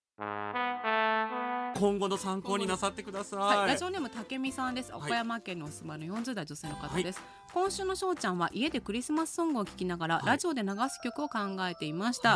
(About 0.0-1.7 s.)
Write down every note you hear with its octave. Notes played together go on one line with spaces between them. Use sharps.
G#2
B3
A3
B3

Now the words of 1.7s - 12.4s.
今後の参考になさってください。はい、ラジオネームたけみさんです。岡山県にお住まいの40代女性の方です。今週のしょうちゃんは家でクリスマスソングを聴きながら、はいラジオで流す曲を考えていました。